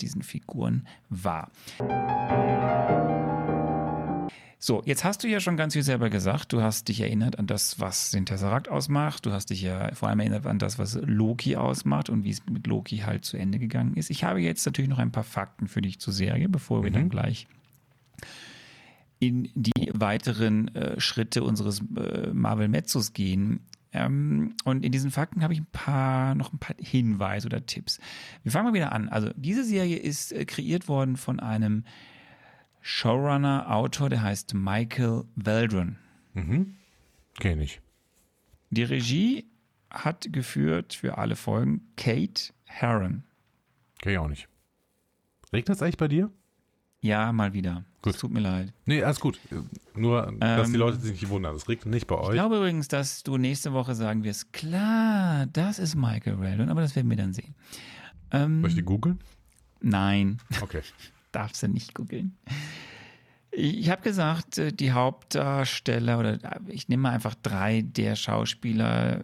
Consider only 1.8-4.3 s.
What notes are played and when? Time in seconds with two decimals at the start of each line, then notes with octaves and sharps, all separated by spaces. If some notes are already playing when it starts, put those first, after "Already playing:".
Already playing: C2 B2 G#3
1.90 G5
2.09 G#5
2.29 C2 B2 G#3 G5
2.48 G5
2.62 D#5
2.68 F5
2.88 D#2 D#3 B3 D4 F5
3.09 G5
3.29 G#5
3.48 D#2 D#3 B3 D4 G5
3.67 G5
3.87 G#5
4.07 D3 F3 G5